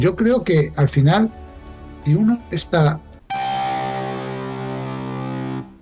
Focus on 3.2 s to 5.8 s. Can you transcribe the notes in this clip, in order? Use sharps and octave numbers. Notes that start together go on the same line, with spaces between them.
C2 G5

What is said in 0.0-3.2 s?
yo creo que al final, si uno está